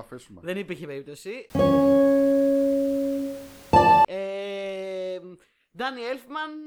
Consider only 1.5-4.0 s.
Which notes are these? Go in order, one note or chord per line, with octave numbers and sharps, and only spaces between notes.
C#4 C#5
D5 A5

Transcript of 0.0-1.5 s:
αφήσουμε. Δεν υπήρχε περίπτωση.